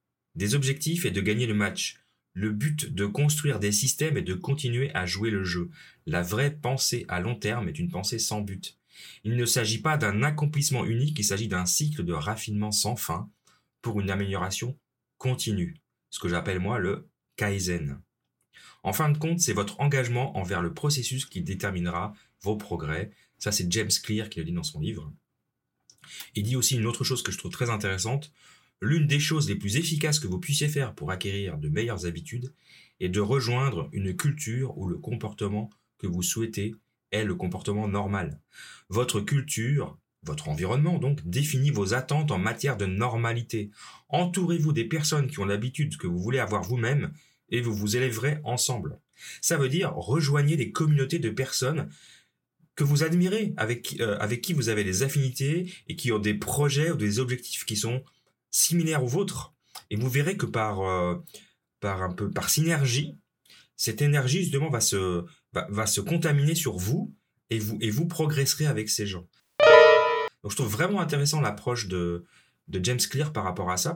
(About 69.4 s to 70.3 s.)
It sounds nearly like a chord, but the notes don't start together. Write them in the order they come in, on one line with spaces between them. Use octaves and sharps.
D5 D#5 A#4 A4 B5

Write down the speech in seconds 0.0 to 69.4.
des objectifs et de gagner le match. Le but de construire des systèmes et de continuer à jouer le jeu. La vraie pensée à long terme est une pensée sans but. Il ne s'agit pas d'un accomplissement unique, il s'agit d'un cycle de raffinement sans fin pour une amélioration continue, ce que j'appelle moi le Kaizen. En fin de compte, c'est votre engagement envers le processus qui déterminera vos progrès. Ça, c'est James Clear qui le dit dans son livre. Il dit aussi une autre chose que je trouve très intéressante. L'une des choses les plus efficaces que vous puissiez faire pour acquérir de meilleures habitudes est de rejoindre une culture où le comportement que vous souhaitez est le comportement normal. Votre culture, votre environnement donc, définit vos attentes en matière de normalité. Entourez-vous des personnes qui ont l'habitude que vous voulez avoir vous-même et vous vous élèverez ensemble. Ça veut dire rejoignez des communautés de personnes que vous admirez, avec, euh, avec qui vous avez des affinités et qui ont des projets ou des objectifs qui sont similaires aux vôtres. Et vous verrez que par, euh, par un peu, par synergie, cette énergie justement va se, va, se contaminer sur vous et vous, et vous progresserez avec ces gens.